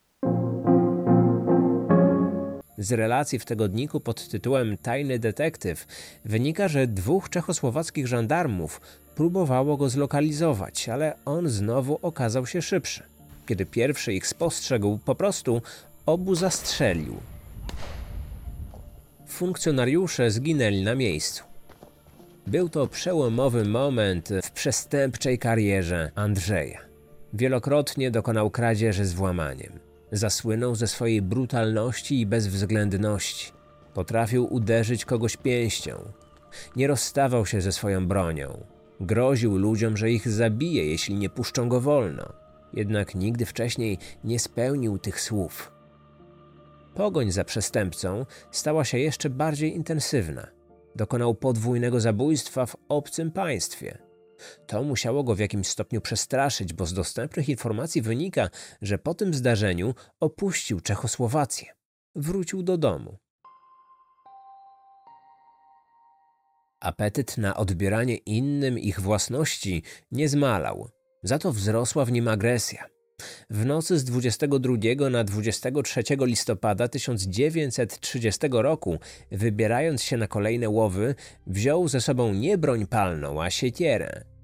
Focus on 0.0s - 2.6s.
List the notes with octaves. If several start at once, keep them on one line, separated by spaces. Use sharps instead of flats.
A#2 F3 C4
A#2 F3 C4
A#2 F3 C4
A#2 F3 C4
F#2 F3 G#3 C#4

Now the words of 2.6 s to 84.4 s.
Z relacji w tygodniku pod tytułem Tajny detektyw wynika, że dwóch czechosłowackich żandarmów próbowało go zlokalizować, ale on znowu okazał się szybszy. Kiedy pierwszy ich spostrzegł, po prostu obu zastrzelił. Funkcjonariusze zginęli na miejscu. Był to przełomowy moment w przestępczej karierze Andrzeja. Wielokrotnie dokonał kradzieży z włamaniem. Zasłynął ze swojej brutalności i bezwzględności. Potrafił uderzyć kogoś pięścią. Nie rozstawał się ze swoją bronią. Groził ludziom, że ich zabije, jeśli nie puszczą go wolno. Jednak nigdy wcześniej nie spełnił tych słów. Pogoń za przestępcą stała się jeszcze bardziej intensywna. Dokonał podwójnego zabójstwa w obcym państwie. To musiało go w jakimś stopniu przestraszyć, bo z dostępnych informacji wynika, że po tym zdarzeniu opuścił Czechosłowację. Wrócił do domu. Apetyt na odbieranie innym ich własności nie zmalał, za to wzrosła w nim agresja. W nocy z 22 na 23 listopada 1930 roku, wybierając się na kolejne łowy, wziął ze sobą nie broń palną, a siekierę.